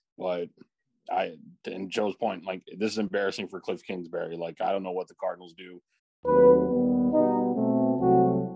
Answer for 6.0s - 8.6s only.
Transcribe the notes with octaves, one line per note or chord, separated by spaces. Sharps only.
D#2 D#3 F#3 A3 C4 B4
D#2 D#3 G3 B3
B2 G3 B3 D#4
B2 A3 C4
C2 C3 F#3 A3 C4 F#4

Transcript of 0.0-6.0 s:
But I, and Joe's point, like this is embarrassing for Cliff Kingsbury. Like I don't know what the Cardinals do